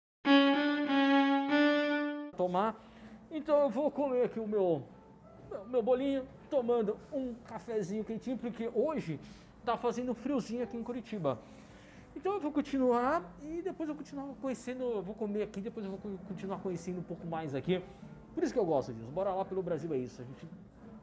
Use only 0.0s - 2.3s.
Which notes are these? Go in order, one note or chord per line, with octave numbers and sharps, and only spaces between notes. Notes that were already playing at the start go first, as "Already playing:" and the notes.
C#4
D4
C#4
D4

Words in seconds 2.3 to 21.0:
tomar, então eu vou comer aqui o meu, meu bolinho, tomando um cafezinho quentinho, porque hoje tá fazendo friozinho aqui em Curitiba. Então eu vou continuar e depois eu vou continuar conhecendo, eu vou comer aqui, depois eu vou continuar conhecendo um pouco mais aqui. Por isso que eu gosto disso. Bora lá pelo Brasil é isso. A gente, a